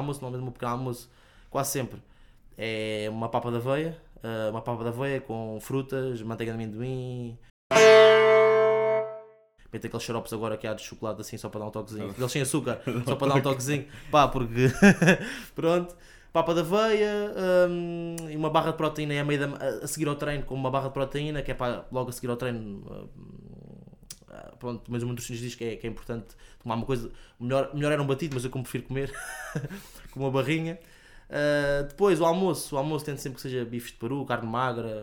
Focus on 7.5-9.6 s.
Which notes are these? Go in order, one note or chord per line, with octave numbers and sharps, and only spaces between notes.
C3 A3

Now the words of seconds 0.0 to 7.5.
almoço, normalmente o pequeno almoço, quase sempre, é uma papa de aveia, uh, uma papa de aveia com frutas, manteiga de amendoim,